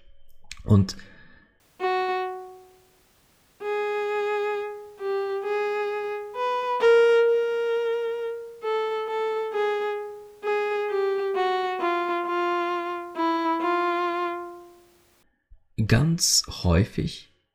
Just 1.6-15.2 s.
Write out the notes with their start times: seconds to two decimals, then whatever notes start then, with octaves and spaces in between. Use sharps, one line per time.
1.81 F#4
3.62 G#4
5.00 G4
5.44 G#4
6.35 B4
6.81 A#4
7.26 A#4
8.63 A4
9.08 A4
9.53 G#4
10.44 G#4
10.90 G4
11.35 F#4
11.80 F4
12.26 F4
13.16 E4
13.61 F4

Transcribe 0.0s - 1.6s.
Und